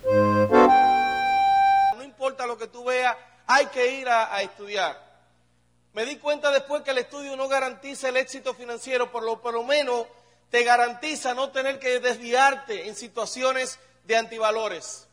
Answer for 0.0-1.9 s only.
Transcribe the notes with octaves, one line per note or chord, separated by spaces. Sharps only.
G#2 C5
B3 D4 F#4 A4 C5 F5
G5